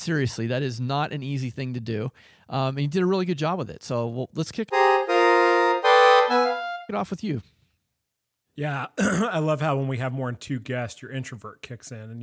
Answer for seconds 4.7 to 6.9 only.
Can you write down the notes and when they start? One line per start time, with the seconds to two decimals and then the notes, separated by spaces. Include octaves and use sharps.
4.72 G4 G#4 C5 A#5 D#6
5.08 F4 A#4 C5 A#5 D#6
5.84 A4 B4 D5 G5 C6 D#6
6.30 B3 B4 G#5 E6
6.45 F5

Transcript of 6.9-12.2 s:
it off with you. Yeah, I love how when we have more than two guests, your introvert kicks in, and